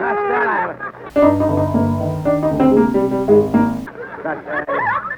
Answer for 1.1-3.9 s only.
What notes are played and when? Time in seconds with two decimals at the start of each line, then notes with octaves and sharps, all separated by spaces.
1.16 D4
1.22 G2 D#4
1.40 D#4
1.48 G1
1.57 D#4
1.74 G1 A#3
2.00 D#3
2.25 D#3 D4
2.43 D#4
2.51 D2
2.60 C4
2.71 G#3
2.77 C3 A#3
2.94 G3
3.03 C3
3.11 G3
3.28 G#1 G#3
3.54 G#1 A#3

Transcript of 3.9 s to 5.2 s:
Costello.